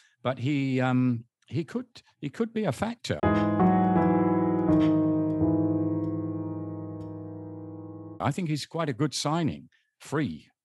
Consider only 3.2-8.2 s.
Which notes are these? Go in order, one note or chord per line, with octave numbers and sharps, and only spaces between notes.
G#2 E3 G#3 G#4
F#3 F#4
G#2 E3 E4
G#2 D#3 E3 D#4
G#2 E3